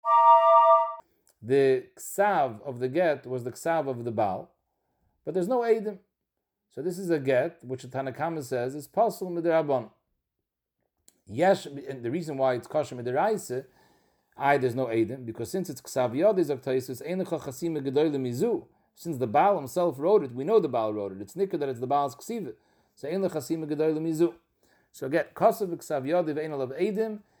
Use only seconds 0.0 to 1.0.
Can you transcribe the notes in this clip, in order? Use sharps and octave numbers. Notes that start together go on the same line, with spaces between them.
E5 A#5 D6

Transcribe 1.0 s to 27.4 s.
The ksav of the get was the ksav of the Baal, but there's no eidim. So this is a get, which the Tanakama says is pasul midirabon. Yes, and the reason why it's kosher midiraisa, I there's no eidim because since it's ksav yodei zaktaisus einacha chasim gedoyle mizu. Since the Baal himself wrote it, we know the Baal wrote it. It's nikah that it's the Baal's ksiva. So ein lechasim mizu. So again, kasav ksav yodi ve'en alav edim